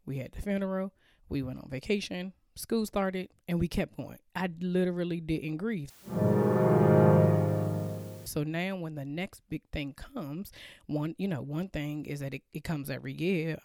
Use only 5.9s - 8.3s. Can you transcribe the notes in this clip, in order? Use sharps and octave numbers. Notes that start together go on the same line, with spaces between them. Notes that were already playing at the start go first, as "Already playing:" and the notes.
G#2 B2 D#3 F3 G3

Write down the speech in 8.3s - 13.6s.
So now when the next big thing comes, one, you know, one thing is that it, it comes every year.